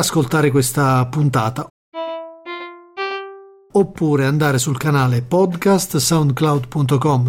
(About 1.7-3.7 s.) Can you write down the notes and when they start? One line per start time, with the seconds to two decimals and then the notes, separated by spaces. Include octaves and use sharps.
1.94 E4
2.46 F4
2.97 G4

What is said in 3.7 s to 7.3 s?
oppure andare sul canale podcast soundcloud.com